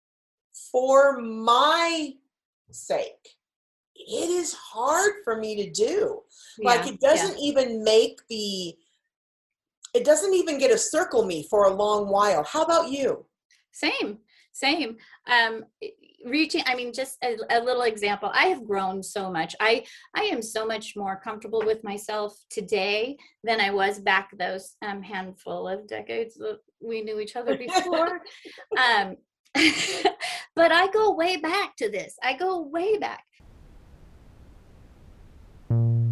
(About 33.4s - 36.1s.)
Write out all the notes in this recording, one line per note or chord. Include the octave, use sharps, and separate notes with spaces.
A#2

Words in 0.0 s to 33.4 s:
for my sake. It is hard for me to do. Yeah, like it doesn't yeah. even make the it doesn't even get a circle me for a long while. How about you? Same same. Um reaching i mean just a, a, little example. I have grown so much. I i am so much more comfortable with myself today than i was back those um, handful of decades that we knew each other before. Um but i go way back to this i go way back